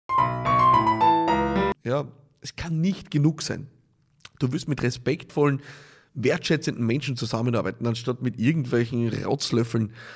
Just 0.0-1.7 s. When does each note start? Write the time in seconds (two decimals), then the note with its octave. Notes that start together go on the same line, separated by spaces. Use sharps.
0.09 C6
0.18 B1 B5
0.45 B1 C#6
0.59 C6
0.73 A2 B5
0.87 B5
1.01 E3 A5
1.28 C#2 A#5
1.56 G3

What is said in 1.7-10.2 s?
Ja, es kann nicht genug sein. Du wirst mit respektvollen, wertschätzenden Menschen zusammenarbeiten, anstatt mit irgendwelchen Rautslöffeln,